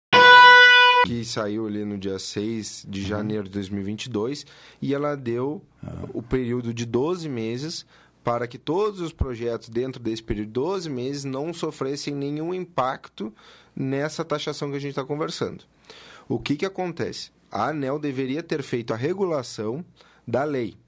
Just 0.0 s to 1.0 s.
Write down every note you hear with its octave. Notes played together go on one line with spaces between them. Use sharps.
B4